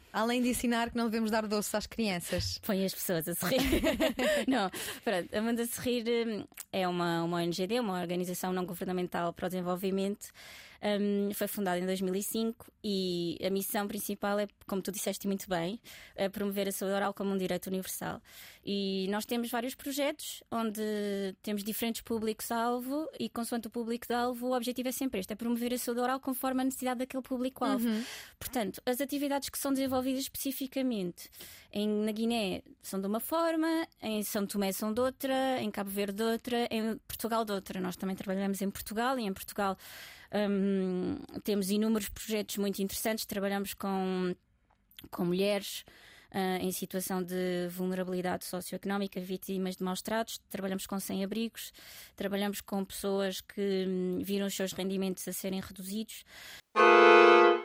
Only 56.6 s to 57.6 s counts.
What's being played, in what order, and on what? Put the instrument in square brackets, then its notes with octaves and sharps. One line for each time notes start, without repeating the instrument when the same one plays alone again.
[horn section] A3 A#3 F4 G#4 A4 B4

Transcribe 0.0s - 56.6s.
Além de ensinar que não devemos dar doces às crianças. Põe as pessoas a sorrir. não, pronto. A Mundo a sorrir hum, é uma, uma ONGD, uma organização não governamental para o desenvolvimento. Um, foi fundada em 2005 e a missão principal é, como tu disseste muito bem, é promover a saúde oral como um direito universal. E nós temos vários projetos onde temos diferentes públicos-alvo e, consoante o público-alvo, o objetivo é sempre este: é promover a saúde oral conforme a necessidade daquele público-alvo. Uhum. Portanto, as atividades que são desenvolvidas especificamente em, na Guiné são de uma forma, em São Tomé são de outra, em Cabo Verde de outra, em Portugal de outra. Nós também trabalhamos em Portugal e em Portugal um, temos inúmeros projetos muito interessantes, trabalhamos com, com mulheres. Uh, em situação de vulnerabilidade socioeconómica, vítimas de maus tratos, trabalhamos com sem-abrigos, trabalhamos com pessoas que um, viram os seus rendimentos a serem reduzidos,